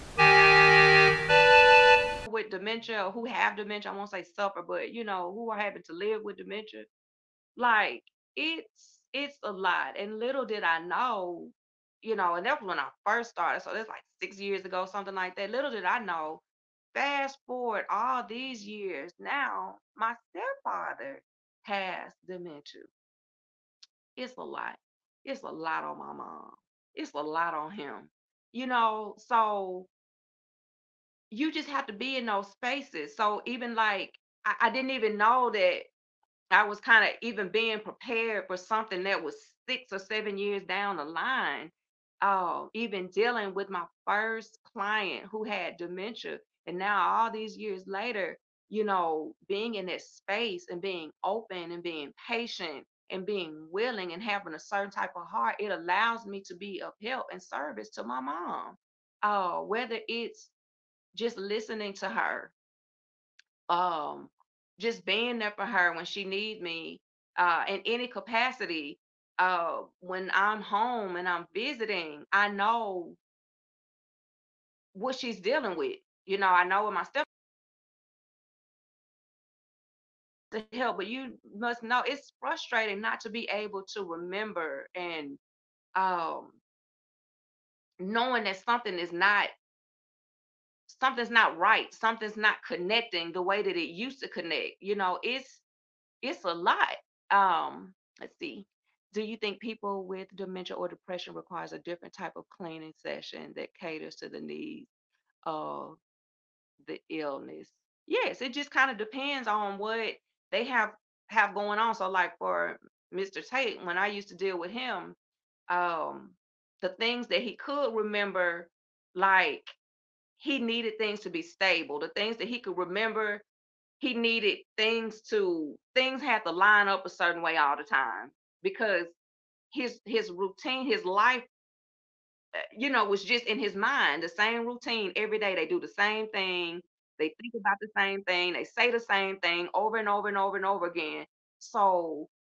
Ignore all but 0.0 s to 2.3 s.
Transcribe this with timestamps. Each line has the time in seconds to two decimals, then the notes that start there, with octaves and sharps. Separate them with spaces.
0.18 D#3 G4 G#5
1.28 B4 D5 A5